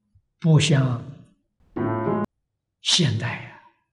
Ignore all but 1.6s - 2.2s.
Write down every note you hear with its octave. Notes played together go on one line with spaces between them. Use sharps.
A2 A3 F4
E3 G#3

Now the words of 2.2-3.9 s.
现代呀，